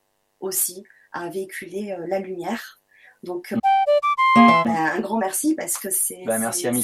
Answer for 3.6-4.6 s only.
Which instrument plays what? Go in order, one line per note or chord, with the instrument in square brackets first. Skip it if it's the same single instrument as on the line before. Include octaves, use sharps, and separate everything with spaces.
[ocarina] G5
D5
D6
C6
[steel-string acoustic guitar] A#3 G#4
E3 E5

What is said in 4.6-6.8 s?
ben, un grand merci parce que c'est Ben,